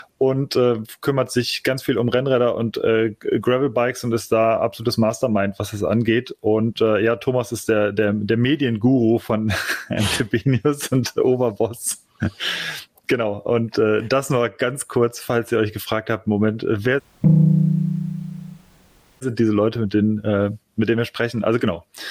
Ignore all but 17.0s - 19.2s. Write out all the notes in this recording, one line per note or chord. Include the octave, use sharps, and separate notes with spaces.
D#3 F#3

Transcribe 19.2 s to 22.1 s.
sind diese Leute, mit denen, äh, mit denen wir sprechen? Also genau.